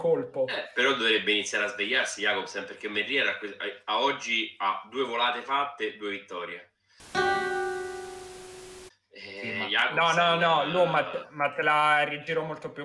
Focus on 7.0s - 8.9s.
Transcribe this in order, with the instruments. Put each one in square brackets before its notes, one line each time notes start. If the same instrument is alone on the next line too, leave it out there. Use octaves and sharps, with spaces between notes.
[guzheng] F#4 G4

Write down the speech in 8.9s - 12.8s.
Eh, Sì, ma- No, no, no, lo, ma, te- ma te la rigiro molto più